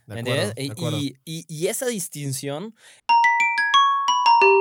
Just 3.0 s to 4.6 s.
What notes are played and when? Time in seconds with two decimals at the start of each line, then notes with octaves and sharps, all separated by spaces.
3.09 A#5
3.24 B6
3.40 D7
3.58 G#6
3.74 C#6
4.08 B5
4.26 A#5
4.42 G4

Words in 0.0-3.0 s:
De ¿Me acuerdo, entiendes? de acuerdo. Y, y- y esa distinción